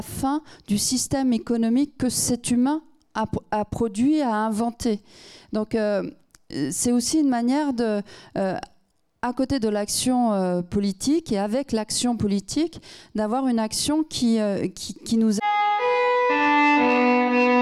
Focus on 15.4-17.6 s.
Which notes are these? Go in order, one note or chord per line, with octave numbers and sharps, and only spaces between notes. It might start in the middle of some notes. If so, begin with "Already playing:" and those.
Already playing: G#4
B4
D4
B3
B3